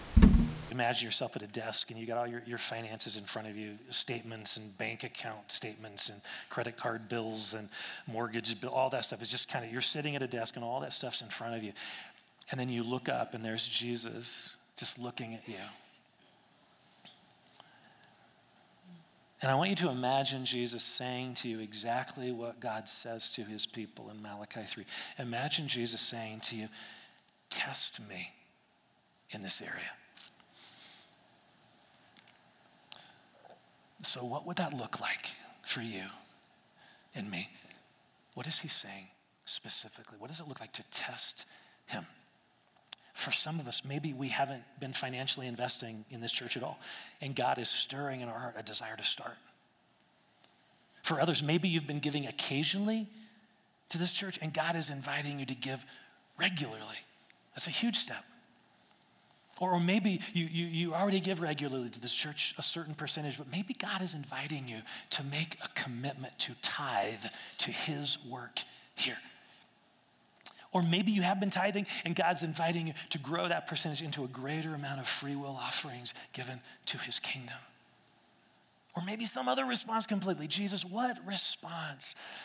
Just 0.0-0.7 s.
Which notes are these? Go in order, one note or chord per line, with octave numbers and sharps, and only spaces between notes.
A#3
A3
G#3
A#3
D#3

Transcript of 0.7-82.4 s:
Imagine yourself at a desk and you got all your, your finances in front of you statements and bank account statements and credit card bills and mortgage bill, all that stuff is just kind of, you're sitting at a desk and all that stuff's in front of you. And then you look up and there's Jesus just looking at you. And I want you to imagine Jesus saying to you exactly what God says to his people in Malachi 3. Imagine Jesus saying to you, Test me in this area. So, what would that look like for you and me? What is he saying specifically? What does it look like to test him? For some of us, maybe we haven't been financially investing in this church at all, and God is stirring in our heart a desire to start. For others, maybe you've been giving occasionally to this church, and God is inviting you to give regularly. That's a huge step. Or maybe you, you, you already give regularly to this church a certain percentage, but maybe God is inviting you to make a commitment to tithe to His work here. Or maybe you have been tithing and God's inviting you to grow that percentage into a greater amount of free will offerings given to his kingdom. Or maybe some other response completely. Jesus, what response